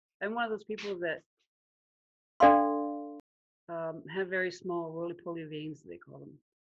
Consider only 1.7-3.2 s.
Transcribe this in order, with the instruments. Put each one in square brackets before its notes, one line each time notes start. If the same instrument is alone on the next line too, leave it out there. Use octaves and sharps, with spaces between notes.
[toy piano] D4 A4 D5 F5 C6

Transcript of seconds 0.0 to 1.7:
I'm one of those people that